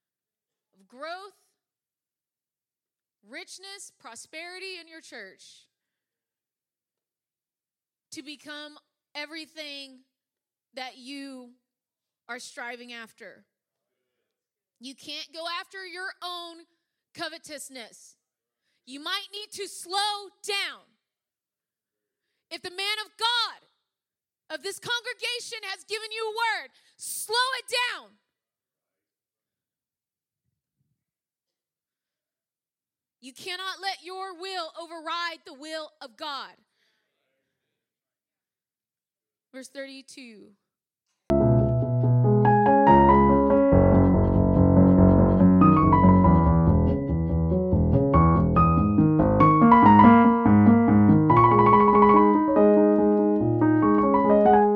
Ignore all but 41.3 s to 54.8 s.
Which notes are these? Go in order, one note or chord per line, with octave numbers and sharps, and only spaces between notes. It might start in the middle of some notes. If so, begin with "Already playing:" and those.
Already playing: C#2 E5
B2
B2
B2
B2
G#3
G#3 G#5
C#4 G#5
C#2 A#5
G#3 B5
C#4
C#4
F#1
F#2
F#1
F#1
F#1
F#2
F#1
F#2
F#2
D#3 D#6
C#6
F#1
B5
F#2
B5
E2 B5
E2
E1
C#3
E2
E2
F#3
E1
C#3
E2 C#6
E1
E2 D#6
G#2
D#3
G#1
D#3 C#6
A#3
B5
G#2 A#5
A#3 B5
A#3
G#2
A#3
G#2
D#3
A#2 B5
C#6
B5
G#3 C#6
B5
C#6
G#3 B5
C#6
B5
G#3 C#6
B5
C#6
D#4 B5
D#4
C#5
G#3 D#5
D#4
G#3
D#4
A#2
D#4
G#3 C#6
C#4 C#6
B5
G#3
D#5
G#3 F#5
G#5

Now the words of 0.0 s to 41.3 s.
of growth, richness, prosperity in your church to become everything that you are striving after. You can't go after your own covetousness. You might need to slow down. If the man of God of this congregation has given you a word, slow it down. You cannot let your will override the will of God. Verse 32